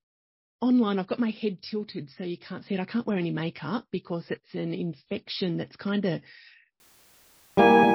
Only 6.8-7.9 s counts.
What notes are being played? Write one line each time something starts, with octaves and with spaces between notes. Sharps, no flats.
G3 A#3 E4 G#5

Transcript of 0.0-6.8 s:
online, I've got my head tilted so you can't see it. I can't wear any makeup because it's an infection that's kind of,